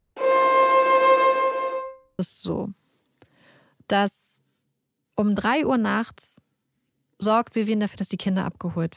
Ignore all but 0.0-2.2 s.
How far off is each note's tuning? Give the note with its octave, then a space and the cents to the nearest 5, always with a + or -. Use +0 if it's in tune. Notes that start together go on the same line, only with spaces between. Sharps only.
C5 +15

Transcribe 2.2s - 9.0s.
es so, dass um 3 Uhr nachts sorgt Vivian dafür, dass die Kinder abgeholt